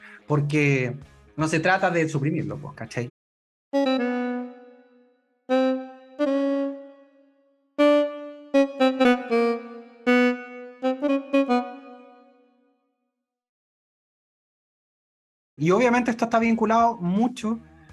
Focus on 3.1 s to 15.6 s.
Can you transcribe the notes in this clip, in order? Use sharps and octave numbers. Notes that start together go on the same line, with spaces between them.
C#4
C4
B3
C4
D4
C#4
D4
C#4
C4
C4
B3
A#3
B3
C4
D4
C#4
C#4
B3